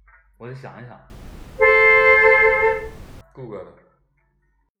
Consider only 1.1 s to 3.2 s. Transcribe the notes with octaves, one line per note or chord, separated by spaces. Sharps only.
A4 C5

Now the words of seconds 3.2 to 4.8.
顾哥呢？